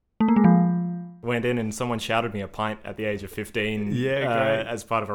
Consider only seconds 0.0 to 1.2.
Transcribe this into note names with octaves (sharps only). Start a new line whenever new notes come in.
A3
A#3
G#3
F3